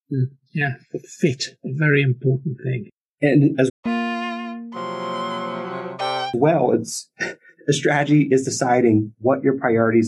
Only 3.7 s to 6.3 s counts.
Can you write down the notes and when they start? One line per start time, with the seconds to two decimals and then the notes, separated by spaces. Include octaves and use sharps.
3.86 A#3 F4
4.75 C3 F3 F#3 C6
5.99 C3 A4 D5 G5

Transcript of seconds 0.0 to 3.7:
Mm, yeah, the fit, a very important thing. And as